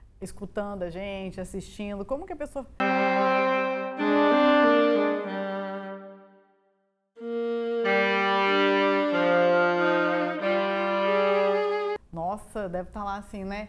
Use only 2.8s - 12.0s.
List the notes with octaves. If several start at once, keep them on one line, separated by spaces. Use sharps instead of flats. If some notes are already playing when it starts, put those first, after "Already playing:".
Already playing: G3 C4
G#3 D4
C4
A#3
G#3
G3
A#3
G3
D4
F3
D#4
G3 F4
F4
G#4